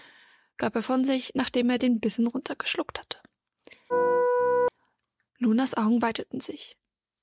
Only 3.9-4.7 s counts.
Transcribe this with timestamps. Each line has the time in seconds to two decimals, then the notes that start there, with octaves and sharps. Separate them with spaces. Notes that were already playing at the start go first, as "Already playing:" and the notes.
Already playing: G2 F3 B3 B4
4.36 C2